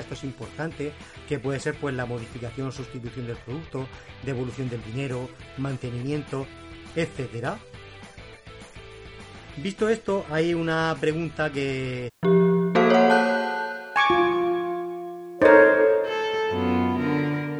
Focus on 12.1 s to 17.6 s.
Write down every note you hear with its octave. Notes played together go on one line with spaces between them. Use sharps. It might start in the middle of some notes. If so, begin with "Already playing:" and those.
F3 G4
A#3 F#4 G#4 A4 C5 F5
C#5 F#5
A5 F#6 G6
G#5 C#6 D6
F4
D#4 A4 A#4 C5 C#5
A4
F#2 B3 F4
D3 A#4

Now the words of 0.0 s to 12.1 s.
esto es importante, que puede ser pues la modificación o sustitución del producto, devolución del dinero, mantenimiento, etcétera. Visto esto, hay una pregunta que